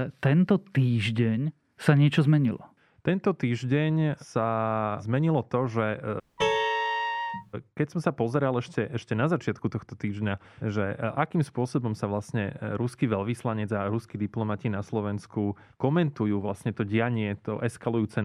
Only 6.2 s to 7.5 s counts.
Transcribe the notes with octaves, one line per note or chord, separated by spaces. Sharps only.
A4 C#5 A#5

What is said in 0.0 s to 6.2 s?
tento týždeň sa niečo zmenilo. Tento týždeň sa zmenilo to, že e,